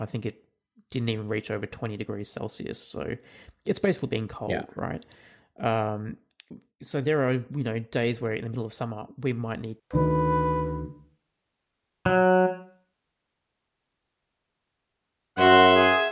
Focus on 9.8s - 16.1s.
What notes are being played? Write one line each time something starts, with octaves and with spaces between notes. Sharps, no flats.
D2 D#3 D4 B4
F#3
F#2 F#4 E5 F#5 C6
G#4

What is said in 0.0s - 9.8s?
I think it didn't even reach over 20 degrees Celsius. So it's basically being cold, Yeah. right? Um, so there are you know days where in the middle of summer we might need